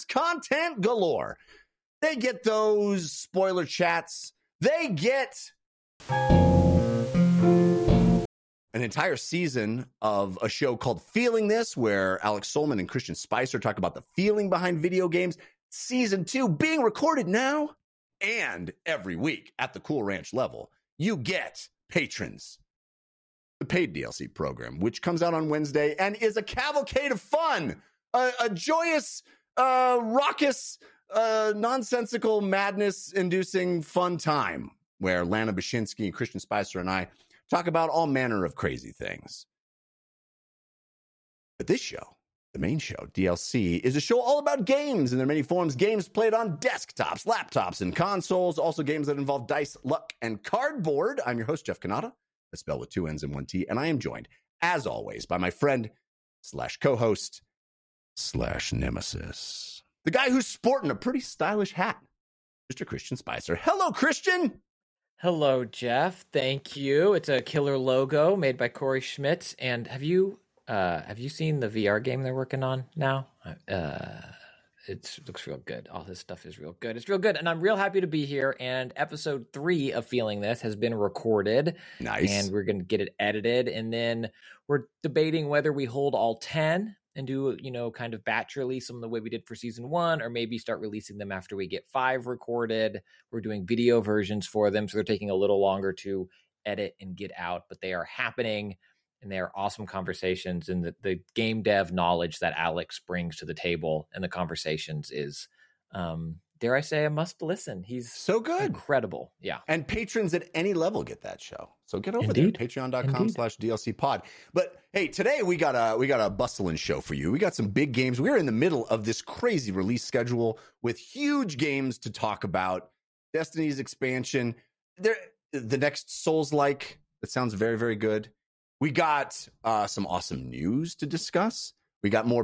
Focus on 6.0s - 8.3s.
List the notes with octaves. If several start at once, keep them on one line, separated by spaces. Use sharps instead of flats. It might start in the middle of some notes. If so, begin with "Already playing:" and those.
C3 G#5
F#1 F2 E3
A#2
F3
A2 F4
F1 A#1 F2